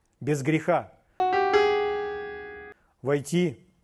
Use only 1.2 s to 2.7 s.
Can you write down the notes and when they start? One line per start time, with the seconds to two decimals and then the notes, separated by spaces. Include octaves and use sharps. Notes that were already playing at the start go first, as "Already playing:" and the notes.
Already playing: F#4
1.33 G4
1.53 G#4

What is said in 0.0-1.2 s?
без греха,